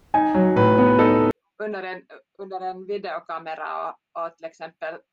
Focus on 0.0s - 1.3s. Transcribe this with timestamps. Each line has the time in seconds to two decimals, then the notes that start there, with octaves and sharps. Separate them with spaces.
0.14 D#4 G#5
0.34 F#3
0.56 A2 B4
0.78 B3
0.99 D#4 A4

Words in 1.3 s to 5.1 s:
under en, under en videokamera och, och till exempel